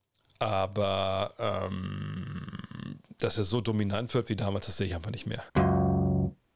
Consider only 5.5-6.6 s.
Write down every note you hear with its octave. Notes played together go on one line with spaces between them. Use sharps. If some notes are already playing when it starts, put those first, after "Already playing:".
C#2 F#2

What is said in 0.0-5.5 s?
aber ähm, dass er so dominant wird wie damals, das sehe ich einfach nicht mehr.